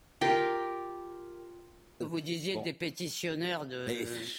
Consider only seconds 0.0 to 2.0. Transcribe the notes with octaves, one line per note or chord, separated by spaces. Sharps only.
F4 G4 A#4 G5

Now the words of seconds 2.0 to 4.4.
que vous disiez des pétitionnaires de...